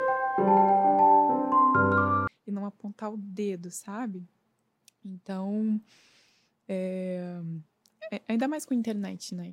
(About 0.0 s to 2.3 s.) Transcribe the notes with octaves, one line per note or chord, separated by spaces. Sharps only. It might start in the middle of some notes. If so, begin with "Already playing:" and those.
Already playing: C5
G5
G3 G5
A5
G5
G5
D4
A5
C4
C6
G2 F6
F6
D6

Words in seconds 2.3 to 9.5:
e não apontar o dedo, sabe? Então, é, é, ainda mais com a internet, né?